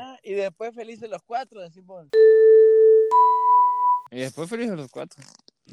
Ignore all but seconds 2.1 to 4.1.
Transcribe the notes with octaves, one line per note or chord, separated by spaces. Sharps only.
A4
B5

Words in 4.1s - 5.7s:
Y después felices los cuatro.